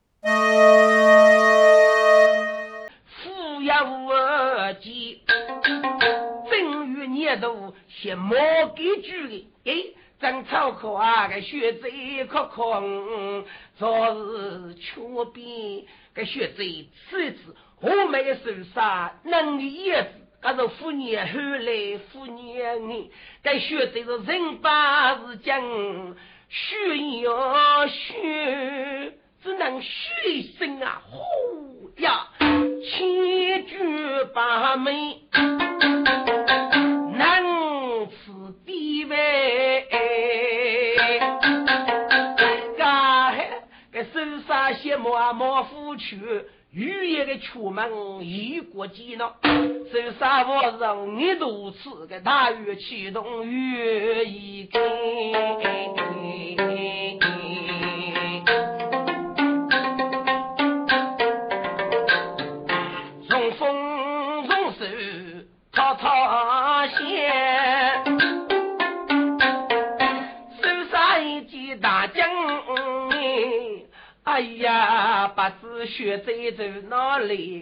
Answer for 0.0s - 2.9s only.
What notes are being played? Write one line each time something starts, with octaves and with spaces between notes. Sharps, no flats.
A3 D#5